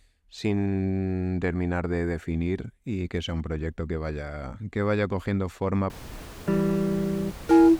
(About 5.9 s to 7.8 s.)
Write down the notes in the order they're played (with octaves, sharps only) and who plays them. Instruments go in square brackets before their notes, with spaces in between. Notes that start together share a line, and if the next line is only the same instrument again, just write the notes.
[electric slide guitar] E3 G3
[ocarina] E4 [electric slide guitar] A#4 G#5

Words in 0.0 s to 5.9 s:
sin terminar de definir y que sea un proyecto que vaya, que vaya cogiendo forma